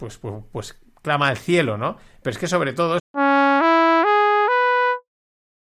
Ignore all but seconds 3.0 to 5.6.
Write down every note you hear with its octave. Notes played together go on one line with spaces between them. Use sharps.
C#4
E4
G#4
B4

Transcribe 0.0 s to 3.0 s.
pues, pues, pues clama al cielo, ¿no? Pero es que sobre todo,